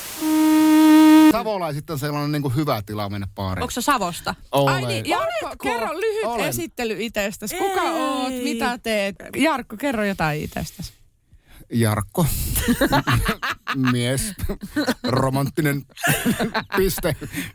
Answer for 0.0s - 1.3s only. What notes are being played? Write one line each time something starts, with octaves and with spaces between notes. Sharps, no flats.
D#4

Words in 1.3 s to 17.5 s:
Savolaiset on sellainen niin kuin hyvä tila mennä baariin. Onko se Savosta? Olen. Ai niin, Jarkko, kerro lyhyt Olen. esittely itsestäsi. Kuka Ei. oot, mitä teet? Jarkko, kerro jotain itsestäsi. Jarkko. Mies. Romanttinen piste.